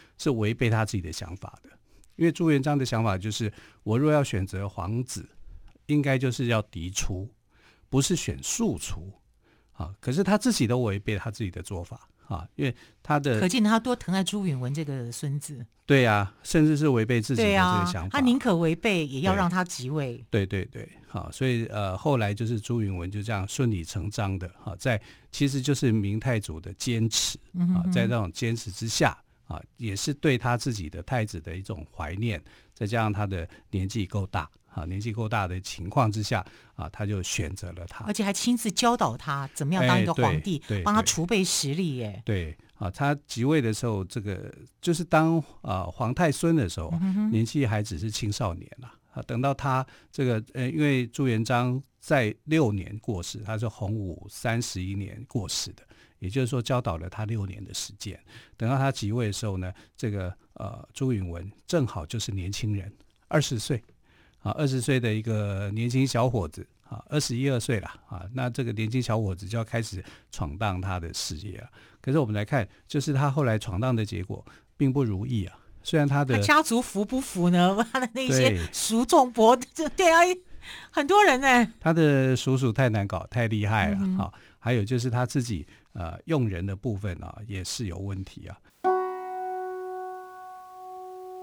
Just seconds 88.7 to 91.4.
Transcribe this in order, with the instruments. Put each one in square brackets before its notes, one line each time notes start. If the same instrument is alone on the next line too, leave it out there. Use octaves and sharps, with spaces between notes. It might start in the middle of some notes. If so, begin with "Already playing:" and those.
[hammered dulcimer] F#4 A#5 B5